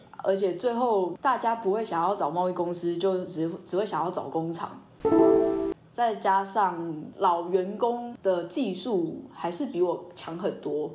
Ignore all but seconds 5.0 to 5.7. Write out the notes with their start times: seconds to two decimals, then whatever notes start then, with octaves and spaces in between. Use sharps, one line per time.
5.05 A4
5.12 E4
5.19 G4